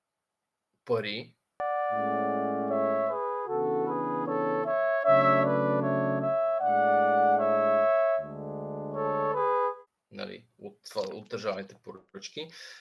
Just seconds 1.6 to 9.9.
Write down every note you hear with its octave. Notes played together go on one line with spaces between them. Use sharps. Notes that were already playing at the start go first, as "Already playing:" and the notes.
Already playing: D5 F#5
A2 G#3 C#4
C#5 E5
G#4 B4
C#3 E3 B3 D4 F#4 A4
G#4 B4
A4 C#5
C#5 E5
C#3 F#3 A3 D4 C#5 E5
B4 D5
C#5 E5
C#5 E5
A2 G#3 D4 D5 F#5
C#5 E5
D2 D3 G#3 D4
A4 C#5
G#4 B4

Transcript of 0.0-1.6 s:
пари